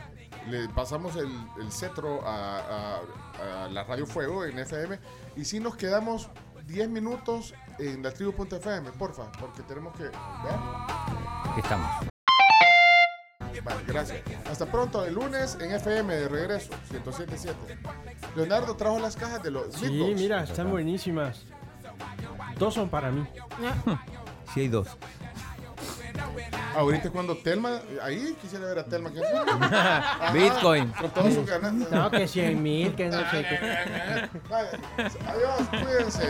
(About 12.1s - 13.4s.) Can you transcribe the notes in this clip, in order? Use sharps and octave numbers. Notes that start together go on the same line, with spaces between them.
C6
G5
A5
F5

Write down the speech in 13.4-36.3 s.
Vale, gracias. Hasta pronto, el lunes en FM de regreso, 107.7. Leonardo trajo las cajas de los Sí, mira, están buenísimas. Dos son para mí. Sí hay dos. Ahorita cuando Telma, ahí quisiera ver a Telma. Que, Bitcoin. Con todas sus ganas. No, que 100 mil, que no sé qué. Adiós, cuídense.